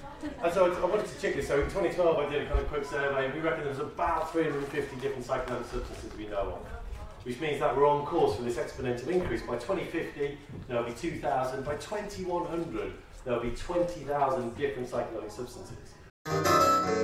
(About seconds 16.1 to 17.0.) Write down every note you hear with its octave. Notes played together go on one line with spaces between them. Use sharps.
G2 D#3
F#2 D#3 G3 F4 E5 D#6
B1 C#4 E5
F#2 A2